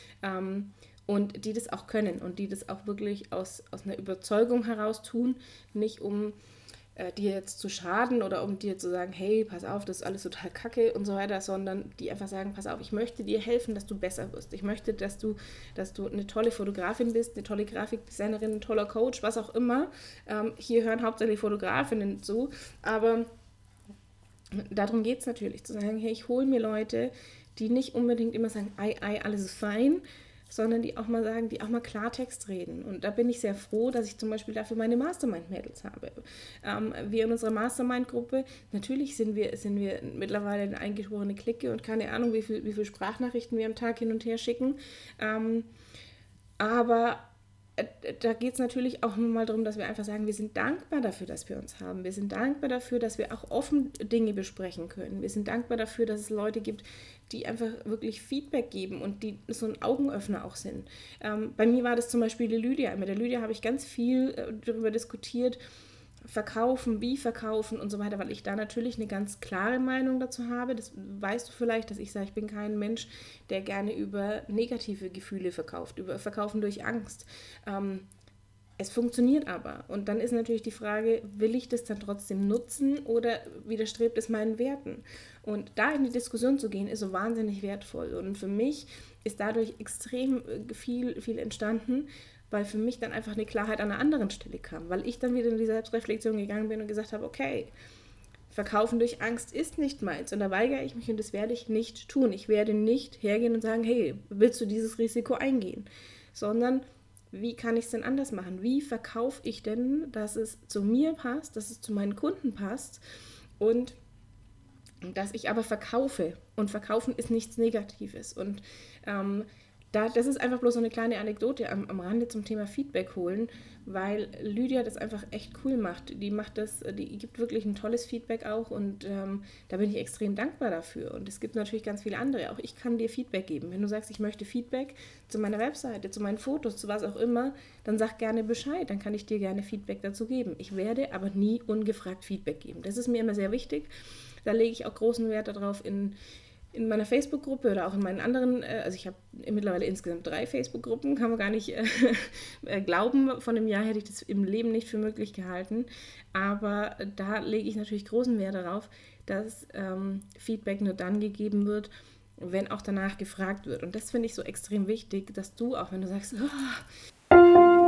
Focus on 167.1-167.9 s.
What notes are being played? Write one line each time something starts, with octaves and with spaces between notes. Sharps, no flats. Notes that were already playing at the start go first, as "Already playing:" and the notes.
F4 F5
F4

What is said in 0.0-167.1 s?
Ähm, und die das auch können und die das auch wirklich aus, aus einer Überzeugung heraus tun, nicht um äh, dir jetzt zu schaden oder um dir zu sagen, hey, pass auf, das ist alles total kacke und so weiter, sondern die einfach sagen, pass auf, ich möchte dir helfen, dass du besser wirst. Ich möchte, dass du, dass du eine tolle Fotografin bist, eine tolle Grafikdesignerin, ein toller Coach, was auch immer. Ähm, hier hören hauptsächlich Fotografinnen zu, aber darum geht es natürlich, zu sagen, hey, ich hole mir Leute, die nicht unbedingt immer sagen, ei, ei, alles ist fein, sondern die auch mal sagen, die auch mal Klartext reden. Und da bin ich sehr froh, dass ich zum Beispiel dafür meine Mastermind-Mädels habe. Ähm, wir in unserer Mastermind-Gruppe, natürlich sind wir, sind wir mittlerweile eine eingeschworene Clique und keine Ahnung, wie viele wie viel Sprachnachrichten wir am Tag hin und her schicken. Ähm, aber da geht es natürlich auch mal darum, dass wir einfach sagen, wir sind dankbar dafür, dass wir uns haben. Wir sind dankbar dafür, dass wir auch offen Dinge besprechen können. Wir sind dankbar dafür, dass es Leute gibt, die einfach wirklich Feedback geben und die so ein Augenöffner auch sind. Ähm, bei mir war das zum Beispiel die Lydia. Mit der Lydia habe ich ganz viel äh, darüber diskutiert, verkaufen, wie verkaufen und so weiter, weil ich da natürlich eine ganz klare Meinung dazu habe. Das weißt du vielleicht, dass ich sage, ich bin kein Mensch, der gerne über negative Gefühle verkauft, über Verkaufen durch Angst. Ähm, es funktioniert aber. Und dann ist natürlich die Frage, will ich das dann trotzdem nutzen oder widerstrebt es meinen Werten? Und da in die Diskussion zu gehen, ist so wahnsinnig wertvoll. Und für mich ist dadurch extrem äh, viel, viel entstanden, weil für mich dann einfach eine Klarheit an einer anderen Stelle kam, weil ich dann wieder in die Selbstreflexion gegangen bin und gesagt habe, okay, Verkaufen durch Angst ist nicht meins und da weigere ich mich und das werde ich nicht tun. Ich werde nicht hergehen und sagen, hey, willst du dieses Risiko eingehen? Sondern wie kann ich es denn anders machen? Wie verkaufe ich denn, dass es zu mir passt, dass es zu meinen Kunden passt und dass ich aber verkaufe. Und verkaufen ist nichts Negatives. Und ähm, da, das ist einfach bloß so eine kleine Anekdote am, am Rande zum Thema Feedback holen, weil Lydia das einfach echt cool macht. Die macht das, die gibt wirklich ein tolles Feedback auch und ähm, da bin ich extrem dankbar dafür. Und es gibt natürlich ganz viele andere. Auch ich kann dir Feedback geben. Wenn du sagst, ich möchte Feedback zu meiner Webseite, zu meinen Fotos, zu was auch immer, dann sag gerne Bescheid. Dann kann ich dir gerne Feedback dazu geben. Ich werde aber nie ungefragt Feedback geben. Das ist mir immer sehr wichtig. Da lege ich auch großen Wert darauf, in in meiner Facebook-Gruppe oder auch in meinen anderen, äh, also ich habe mittlerweile insgesamt drei Facebook-Gruppen, kann man gar nicht äh, äh, glauben. Von einem Jahr hätte ich das im Leben nicht für möglich gehalten. Aber da lege ich natürlich großen Wert darauf, dass ähm, Feedback nur dann gegeben wird, wenn auch danach gefragt wird. Und das finde ich so extrem wichtig, dass du, auch wenn du sagst, oh,